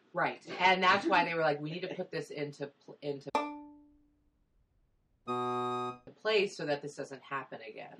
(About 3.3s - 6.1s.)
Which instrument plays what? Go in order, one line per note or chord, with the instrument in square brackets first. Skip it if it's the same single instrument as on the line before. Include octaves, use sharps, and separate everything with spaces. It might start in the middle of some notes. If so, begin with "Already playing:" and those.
[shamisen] D4
[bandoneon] B2 D#6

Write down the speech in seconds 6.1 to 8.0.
place so that this doesn't happen again.